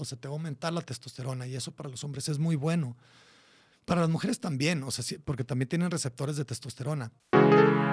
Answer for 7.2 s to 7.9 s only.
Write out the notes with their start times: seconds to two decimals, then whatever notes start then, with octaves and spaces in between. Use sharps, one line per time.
7.33 C#3 E3 G#3 F#4
7.52 G#4
7.58 A4